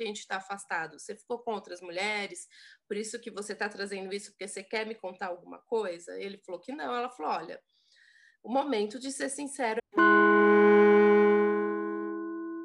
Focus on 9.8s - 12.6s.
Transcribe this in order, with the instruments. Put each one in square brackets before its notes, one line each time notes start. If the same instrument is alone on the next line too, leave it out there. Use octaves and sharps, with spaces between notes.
[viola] G#3 [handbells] E4 C6 F#6